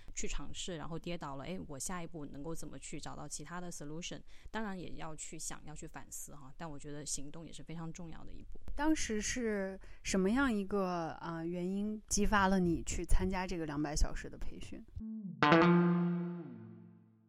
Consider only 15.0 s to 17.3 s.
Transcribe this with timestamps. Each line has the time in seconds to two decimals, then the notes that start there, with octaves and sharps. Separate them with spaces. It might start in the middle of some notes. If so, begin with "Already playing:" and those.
Already playing: A3
15.33 C3
15.42 D3
15.52 E3
15.62 F3
16.51 A2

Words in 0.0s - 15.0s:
去尝试，然后跌倒了，哎，我下一步能够怎么去找到其他的 solution？当然也要去想，要去反思哈。但我觉得行动也是非常重要的一步。当时是什么样一个啊原因激发了你去参加这个两百小时的培训？